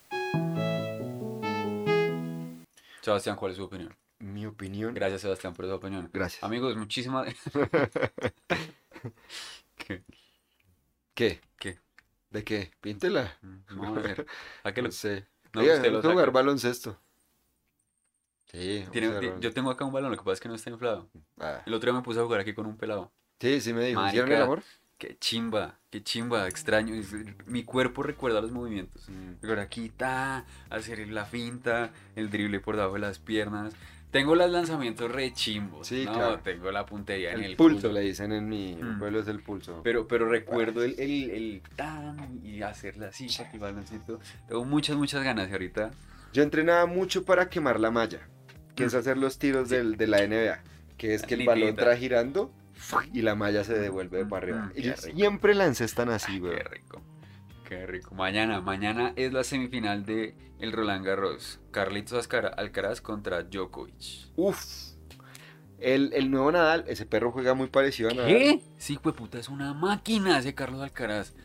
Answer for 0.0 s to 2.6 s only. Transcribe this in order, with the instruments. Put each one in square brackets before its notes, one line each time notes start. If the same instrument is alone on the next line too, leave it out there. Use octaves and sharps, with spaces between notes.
[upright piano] F#4 [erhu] G#5
[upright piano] E3
[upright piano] A2 [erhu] E5
[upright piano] A2
B2
A3
[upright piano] G#2 [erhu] A4
[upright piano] G#3
[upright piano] E3 [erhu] G#4
[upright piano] B3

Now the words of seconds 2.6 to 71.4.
Sebastián, ¿cuál es su opinión? mi opinión... Gracias, Sebastián, por esa opinión. Gracias. Amigos, muchísimas... ¿Qué? ¿Qué? ¿Qué? ¿De qué? Píntela. Vamos a ver. Sáquelo. No sé. No, Oiga, usted lo jugar baloncesto. Sí, Tiene- ti- yo tengo acá un balón, lo que pasa es que no está inflado. Ah, El otro día me puse a jugar aquí con un pelado. Sí, sí me dijo. Marica. ¿Hicieron el amor? Qué chimba, qué chimba, extraño. es- Mi cuerpo recuerda los movimientos. Recuerda aquí, ta, hacer la finta, el drible por debajo de las piernas. Tengo los lanzamientos re chimbos. Sí, ¿no? claro. Tengo la puntería en El, el pulso culo. le dicen en mi Mm. pueblo es el pulso. Pero, pero recuerdo el, el, el tan y hacerla así, el baloncito. Tengo muchas, muchas ganas y ahorita. Yo entrenaba mucho para quemar la malla, que es hacer los tiros del- de la NBA, que es que el balón entra girando y la malla se devuelve para arriba. qué Ellos rico. siempre la encestan así, Ay, güey. qué rico. Qué rico. Mañana, mañana es la semifinal de el Roland Garros. Carlitos Alcaraz contra Djokovic. Uf. El, el nuevo Nadal, ese perro juega muy parecido a Nadal. ¿Qué? Sí, puta, es una máquina ese Carlos Alcaraz.